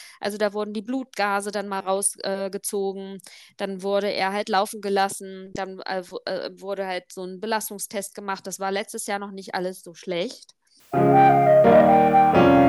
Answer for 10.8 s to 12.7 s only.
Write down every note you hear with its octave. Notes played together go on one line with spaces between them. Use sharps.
C#3 F3 G#3 F5
G5
F5
D#5
D#2 D#3 G3 A#3 F5
D#5
F5
G5
G5
F2 C3 G3 C#4 F4 F5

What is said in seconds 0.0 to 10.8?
Also da wurden die Blutgase dann mal rausgezogen. Äh, dann wurde er halt laufen gelassen. Dann äh, äh, wurde halt so ein Belastungstest gemacht. Das war letztes Jahr noch nicht alles so schlecht.